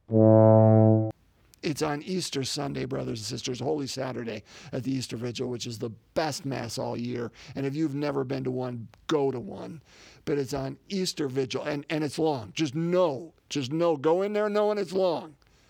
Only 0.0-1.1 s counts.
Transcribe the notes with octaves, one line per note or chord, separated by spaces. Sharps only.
A2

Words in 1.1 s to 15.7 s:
It's on Easter Sunday, brothers and sisters, Holy Saturday at the Easter Vigil, which is the best Mass all year. And if you've never been to one, go to one. But it's on Easter Vigil, and, and it's long. Just know, just know, go in there knowing it's long.